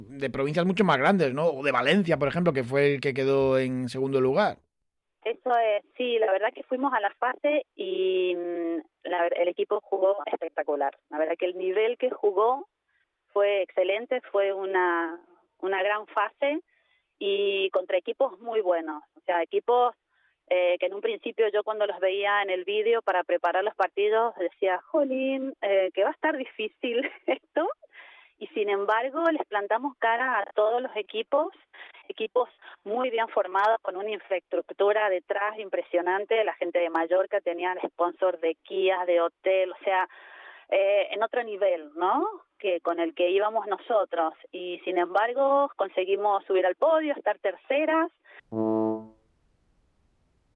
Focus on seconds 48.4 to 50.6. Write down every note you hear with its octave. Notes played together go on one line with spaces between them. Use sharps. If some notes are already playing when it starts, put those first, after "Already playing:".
A2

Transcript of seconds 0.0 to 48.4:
de provincias mucho más grandes, ¿no? O de Valencia, por ejemplo, que fue el que quedó en segundo lugar. Eso es, sí, la verdad que fuimos a la fase y mm, la, el equipo jugó espectacular. La verdad que el nivel que jugó fue excelente, fue una, una gran fase y contra equipos muy buenos, o sea, equipos eh, que en un principio yo cuando los veía en el vídeo para preparar los partidos decía, jolín, eh, que va a estar difícil esto. Y sin embargo les plantamos cara a todos los equipos, equipos muy bien formados, con una infraestructura detrás impresionante. La gente de Mallorca tenía el sponsor de Kia, de hotel, o sea, eh, en otro nivel, ¿no? que con el que íbamos nosotros y sin embargo conseguimos subir al podio, estar terceras